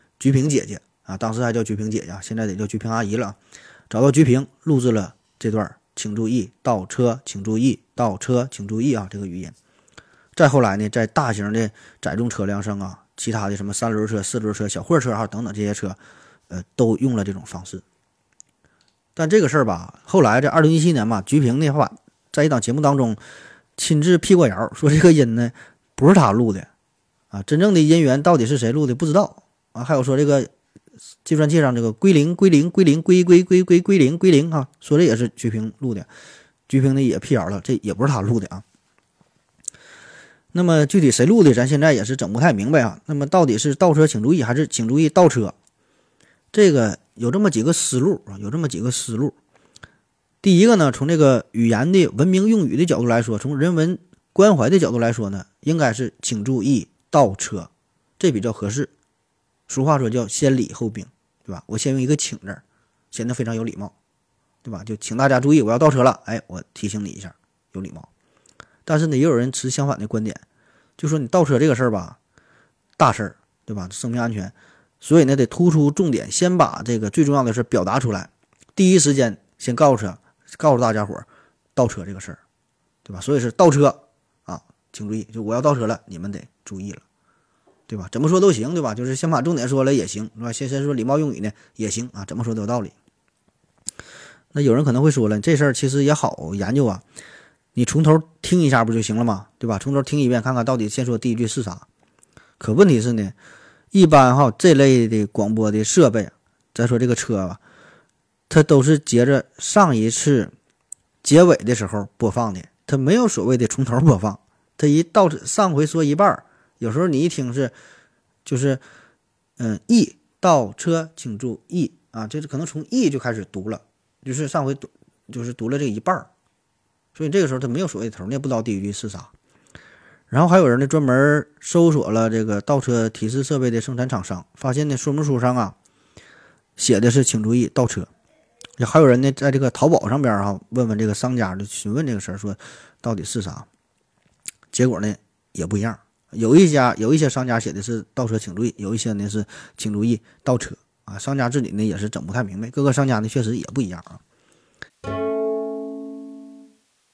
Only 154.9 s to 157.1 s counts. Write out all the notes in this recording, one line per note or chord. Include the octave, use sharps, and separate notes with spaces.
A3 C#4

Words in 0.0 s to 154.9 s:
鞠萍姐姐啊，当时还叫鞠萍姐姐，现在得叫鞠萍阿姨了。找到鞠萍录制了这段。请注意倒车，请注意倒车，请注意啊！这个语音。再后来呢，在大型的载重车辆上啊，其他的什么三轮车、四轮车、小货车啊等等这些车，呃，都用了这种方式。但这个事儿吧，后来在二零一七年嘛，鞠萍的话在一档节目当中亲自辟过谣，说这个音呢不是他录的啊，真正的音源到底是谁录的不知道啊。还有说这个。计算器上这个归零归零归零归归归归归零归零啊，说这也是鞠萍录的，鞠萍呢也辟谣了，这也不是他录的啊。那么具体谁录的，咱现在也是整不太明白啊。那么到底是倒车请注意，还是请注意倒车？这个有这么几个思路啊，有这么几个思路。第一个呢，从这个语言的文明用语的角度来说，从人文关怀的角度来说呢，应该是请注意倒车，这比较合适。俗话说叫先礼后兵，对吧？我先用一个请字，显得非常有礼貌，对吧？就请大家注意，我要倒车了，哎，我提醒你一下，有礼貌。但是呢，也有人持相反的观点，就说你倒车这个事儿吧，大事儿，对吧？生命安全，所以呢，得突出重点，先把这个最重要的事表达出来，第一时间先告诉告诉大家伙儿倒车这个事儿，对吧？所以是倒车啊，请注意，就我要倒车了，你们得注意了。对吧？怎么说都行，对吧？就是先把重点说了也行，是吧？先先说礼貌用语呢也行啊，怎么说都有道理。那有人可能会说了，这事儿其实也好研究啊，你从头听一下不就行了吗？对吧？从头听一遍，看看到底先说第一句是啥。可问题是呢，一般哈这类的广播的设备，再说这个车吧，它都是接着上一次结尾的时候播放的，它没有所谓的从头播放，它一到上回说一半儿。有时候你一听是，就是，嗯，e 倒车，请注意啊，就是可能从 e 就开始读了，就是上回读就是读了这一半儿，所以这个时候它没有所谓的头，你也不知道第一句是啥。然后还有人呢专门搜索了这个倒车提示设备的生产厂商，发现呢说明书上啊写的是请注意倒车，也还有人呢在这个淘宝上边哈问问这个商家的询问这个事儿，说到底是啥，结果呢也不一样。有一家有一些商家写的是倒车请注意，有一些呢是请注意倒车啊。商家自己呢也是整不太明白，各个商家呢确实也不一样啊。